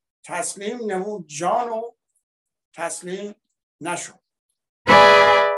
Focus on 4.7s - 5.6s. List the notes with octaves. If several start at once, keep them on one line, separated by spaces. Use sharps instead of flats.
G#4 B4 D5 E5 G#5 B5